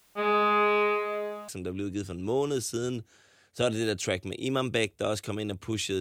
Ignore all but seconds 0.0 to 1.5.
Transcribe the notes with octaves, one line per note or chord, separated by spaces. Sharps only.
G#3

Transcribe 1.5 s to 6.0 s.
som der blev udgivet for en måned siden. Så er det det der track med Imam Beck, der også kom ind og pushede